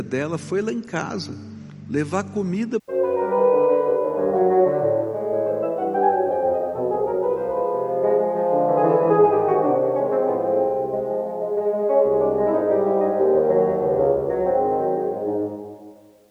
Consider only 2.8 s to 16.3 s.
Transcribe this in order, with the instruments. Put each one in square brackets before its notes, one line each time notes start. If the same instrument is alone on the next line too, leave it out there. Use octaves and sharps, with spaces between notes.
[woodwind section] F#2 C5
F#2 B4
G3 A#4
B4
D#3
D3
D3
D#2
D#2
G2
F#3
F#3
D3
A2
A2
G#3
A2
E3 C5
E3 E5
G2 F#5
G2 G5
G#5
F#3 G5
F2
G5
F2
D#5
F2
B2 A4
C2 G#4
F#3 A#4
C2 B4
F3 C5
B4
G#3
C3
F3
G#3
G#3
F3
D3
E3
G#4
E3
A4
G#2
G#4
G#2
G#4
D#3 G4
C3 F#4
C3 D4
D#3 C#4
G#3 C#4
F3 C4
A2 B3
G#3 C4
C2
C3
G#3
F3
G#3
G#3
G#3
G#3
G#3 C#4
C2
G#3 D4
G#3
E4
G#2 D#4
G3
G#2 E4
G#2 D#4
D#2
D#2
F#3
D#2
C#2
C#2
C#2
F#3
G#2 C4
D#3
F#3
G#2
G#2
G#2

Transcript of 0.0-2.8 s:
dela foi lá em casa. levar comida